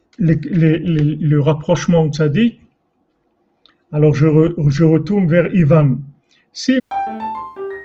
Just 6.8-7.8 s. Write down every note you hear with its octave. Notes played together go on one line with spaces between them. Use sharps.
G5
A3
A5
C6
G4
A#6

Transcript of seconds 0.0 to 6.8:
le rapprochement tzaddik, alors je, retourne vers Ivan. Si